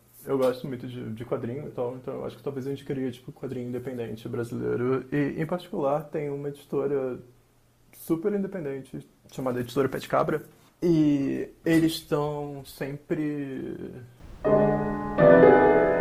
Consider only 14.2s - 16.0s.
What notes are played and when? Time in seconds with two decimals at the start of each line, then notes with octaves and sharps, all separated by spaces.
14.44 D3 G#3 D4 D#5
15.18 C3 F3 B3 D#4 D5
15.30 B4
15.43 G#4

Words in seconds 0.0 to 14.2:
Eu gosto muito de, de quadrinho e tal, então eu acho que talvez eu indicaria tipo quadrinho independente brasileiro. E em particular tem uma editora super independente chamada Editora Pet Cabra. E eles estão sempre